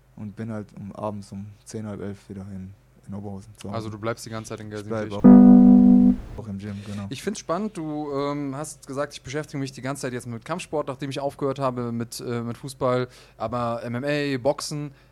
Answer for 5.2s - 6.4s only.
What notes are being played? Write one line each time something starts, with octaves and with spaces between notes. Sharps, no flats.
G3 B3